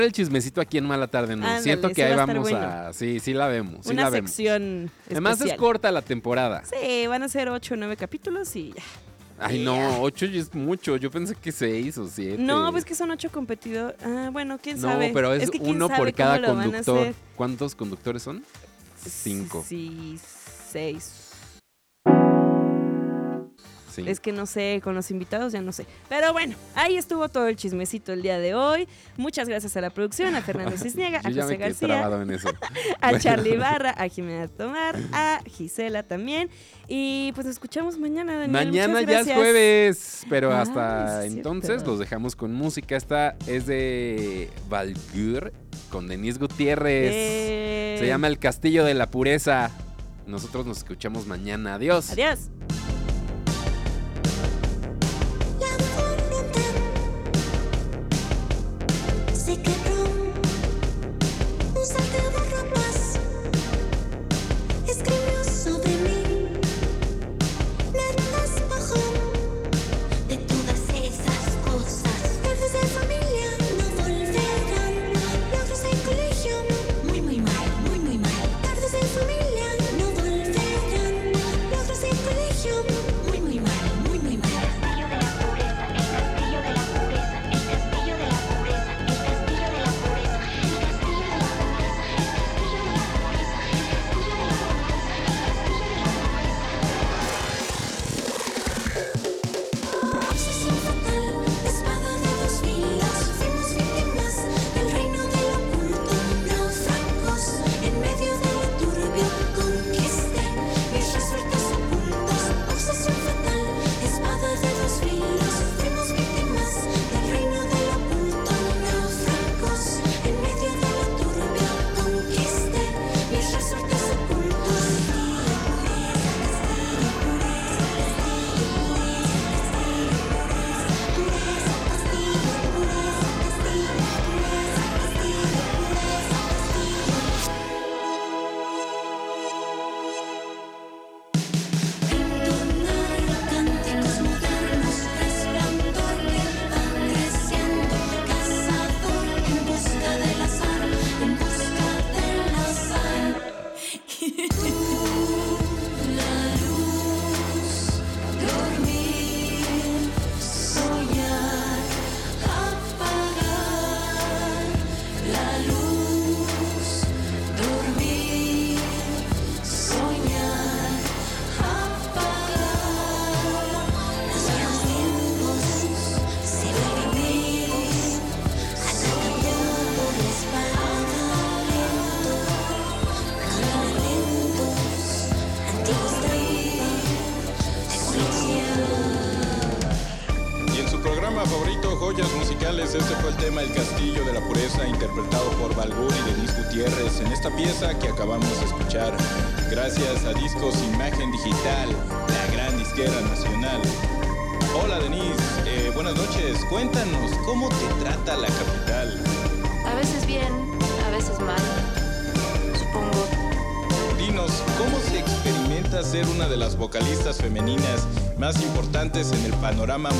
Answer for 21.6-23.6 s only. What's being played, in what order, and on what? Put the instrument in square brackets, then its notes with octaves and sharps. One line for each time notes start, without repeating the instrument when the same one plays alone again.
[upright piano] E3 F#3 B3 C#4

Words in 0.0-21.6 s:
el chismecito aquí en Mala Tarde, no. Ándale, Siento que ahí va a estar vamos bueno. a. Sí, sí la vemos. Sí Una la vemos. sección Además es corta la temporada. Sí, van a ser 8 o 9 capítulos y ya. Ay, no, ocho es mucho. Yo pensé que seis o siete. No, pues que son ocho competidores. Ah, bueno, quién No, sabe. pero es, que uno por cada conductor. ¿Cuántos conductores son? Cinco. Sí, seis.